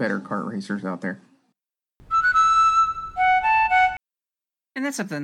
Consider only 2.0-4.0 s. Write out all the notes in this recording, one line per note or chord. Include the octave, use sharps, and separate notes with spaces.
E6
F#6
E6
F#5
A5
F#5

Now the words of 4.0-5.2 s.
And that's something